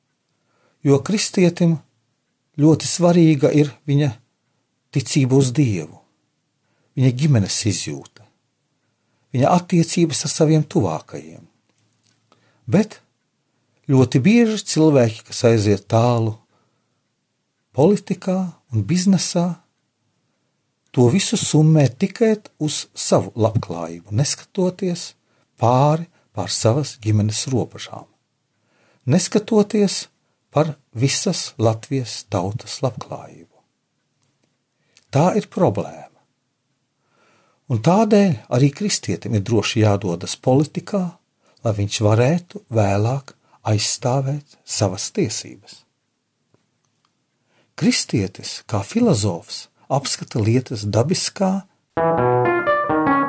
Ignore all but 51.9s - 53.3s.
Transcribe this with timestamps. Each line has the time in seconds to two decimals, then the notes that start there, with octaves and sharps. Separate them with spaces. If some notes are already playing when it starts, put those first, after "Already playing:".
51.97 E3
52.18 B2
52.45 F4
52.67 D5
52.89 D#3
53.07 C#4